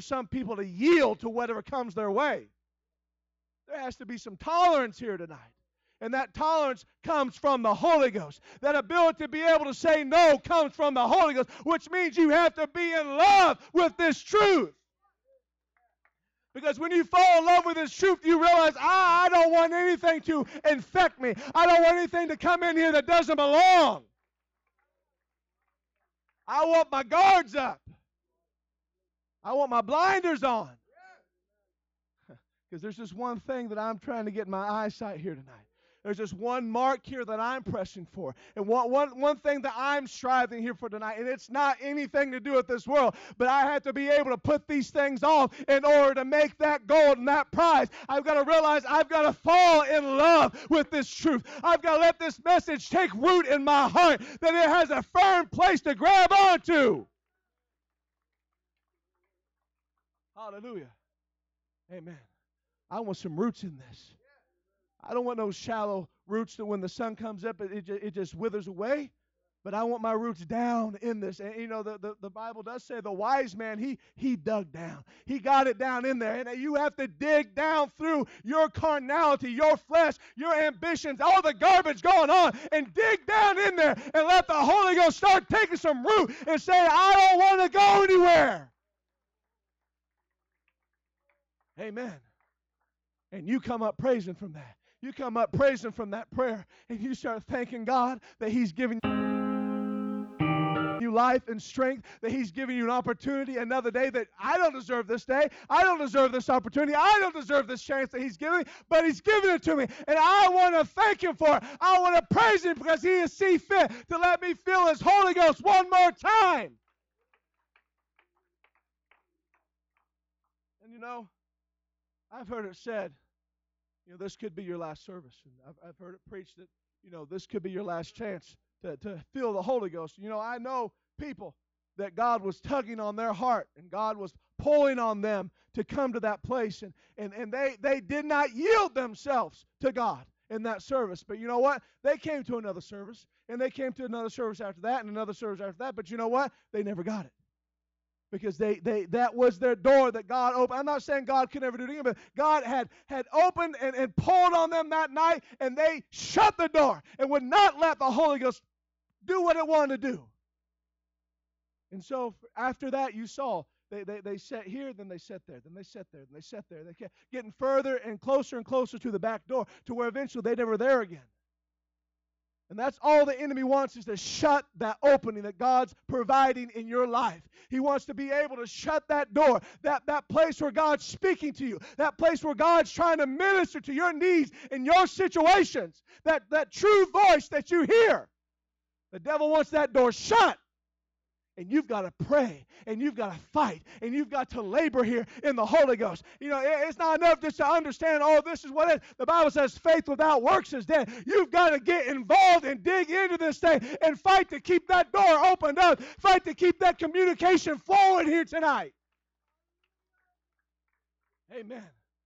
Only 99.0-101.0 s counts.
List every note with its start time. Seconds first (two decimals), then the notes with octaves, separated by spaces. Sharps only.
99.04 G#3 C4
100.40 D#3 E3 G4 D5
100.75 A#4 D5 E6 F6